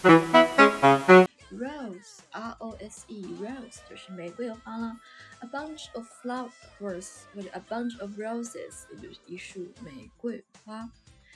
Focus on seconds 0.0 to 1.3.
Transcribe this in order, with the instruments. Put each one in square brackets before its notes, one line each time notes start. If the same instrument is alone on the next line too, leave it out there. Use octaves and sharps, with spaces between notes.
[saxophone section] F#3
E3
B3 E4
G#3 C#4
C#3
F#3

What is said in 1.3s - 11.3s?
？rose，r o s e，rose 就是玫瑰花啦。a bunch of flowers 或者 a bunch of roses 也就是一束玫瑰花。